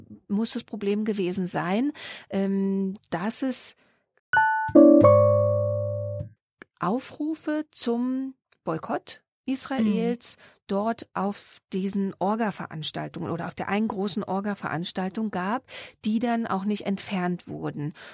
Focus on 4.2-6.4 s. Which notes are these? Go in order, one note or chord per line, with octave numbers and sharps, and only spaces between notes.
A5 F#6
B3 D4 E4 C#5 D5
G#2 C5 D5 C#6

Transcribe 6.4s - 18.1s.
Aufrufe zum Boykott Israels mhm. dort auf diesen Orga-Veranstaltungen oder auf der einen großen Orga-Veranstaltung gab, die dann auch nicht entfernt wurden.